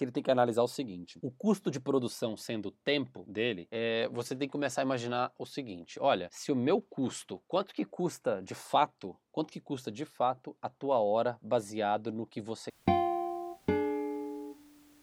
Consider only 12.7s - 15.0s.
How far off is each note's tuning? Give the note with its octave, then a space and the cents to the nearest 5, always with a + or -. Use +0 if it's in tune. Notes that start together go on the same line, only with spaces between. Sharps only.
F4 -5 G5 -25
D4 +0 G#4 +30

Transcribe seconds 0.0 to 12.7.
ele tem que analisar o seguinte: o custo de produção sendo o tempo dele, é, você tem que começar a imaginar o seguinte: olha, se o meu custo, quanto que custa de fato quanto que custa de fato a tua hora baseado no que você